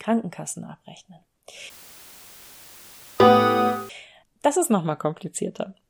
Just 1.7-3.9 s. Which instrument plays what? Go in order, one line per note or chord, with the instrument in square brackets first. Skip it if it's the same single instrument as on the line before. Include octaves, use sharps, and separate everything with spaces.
[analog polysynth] A2 F#5 [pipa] B3 [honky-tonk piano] G4 [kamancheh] D#6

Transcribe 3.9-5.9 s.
Das ist nochmal komplizierter.